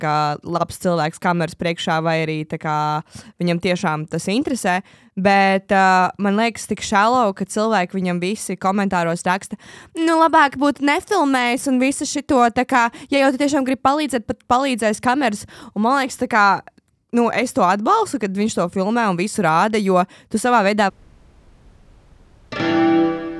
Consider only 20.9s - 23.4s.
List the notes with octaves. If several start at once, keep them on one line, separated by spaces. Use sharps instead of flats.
E3 G3 D4